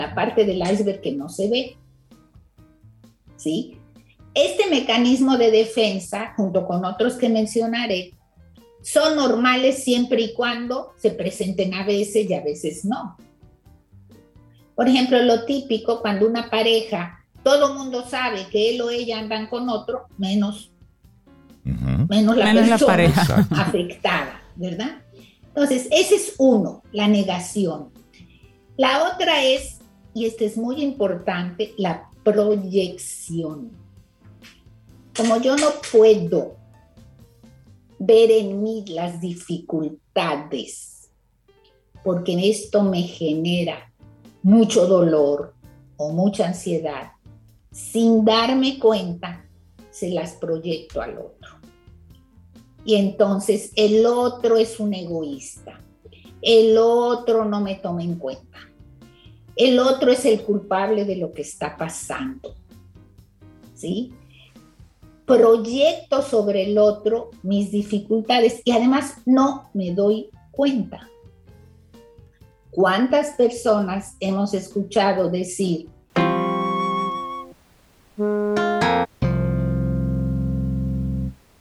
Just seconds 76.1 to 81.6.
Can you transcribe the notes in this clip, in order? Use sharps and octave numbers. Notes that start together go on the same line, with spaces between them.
E3 F3 G3 C4 F4 C#6
G#3
F4
F2 A#3 G#5
C2 F3